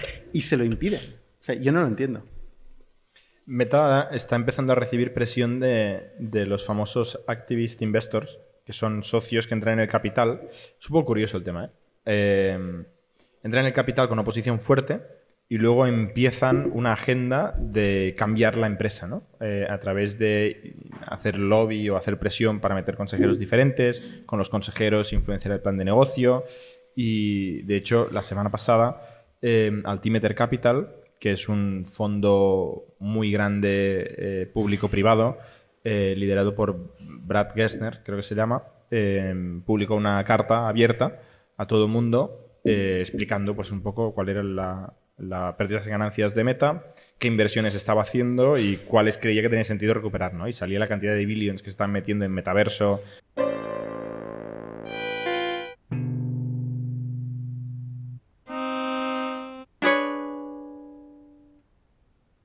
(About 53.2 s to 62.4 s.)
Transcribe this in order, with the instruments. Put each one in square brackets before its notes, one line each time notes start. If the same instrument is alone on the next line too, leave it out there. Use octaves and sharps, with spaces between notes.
[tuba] A1 [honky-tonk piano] C#4 C5 D5
[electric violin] B4 G5
[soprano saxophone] F4
[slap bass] B2 D3
[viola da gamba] C4 [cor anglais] D#4
[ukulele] D4 G#4 B4 C#5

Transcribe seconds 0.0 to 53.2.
y se lo impiden. Yo no lo entiendo. Meta está empezando a recibir presión de, de los famosos activist investors, que son socios que entran en el capital. Es un poco curioso el tema, ¿eh? Eh, entran en el capital con oposición fuerte y luego empiezan una agenda de cambiar la empresa, ¿no? Eh, a través de hacer lobby o hacer presión para meter consejeros diferentes, con los consejeros influenciar el plan de negocio. Y de hecho, la semana pasada, eh, Altimeter Capital, que es un fondo muy grande eh, público-privado, eh, liderado por Brad Gessner, creo que se llama, eh, publicó una carta abierta a todo el mundo eh, explicando pues, un poco cuál era la, la pérdidas y ganancias de Meta, qué inversiones estaba haciendo y cuáles creía que tenía sentido recuperar. ¿no? Y salía la cantidad de billions que están metiendo en metaverso